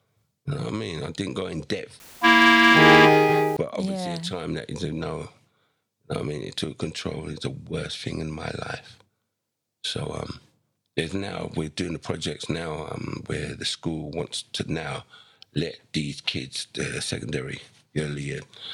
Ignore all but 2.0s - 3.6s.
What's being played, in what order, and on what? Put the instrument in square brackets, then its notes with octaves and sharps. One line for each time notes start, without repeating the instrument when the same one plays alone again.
[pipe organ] A#3 E4
[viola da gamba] D#3 G4 G#4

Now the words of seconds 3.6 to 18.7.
but obviously Yeah. a time that he said, no. You know what I mean? It took control. It's the worst thing in my life. So um, there's now we're doing the projects now um, where the school wants to now let these kids, the secondary early year,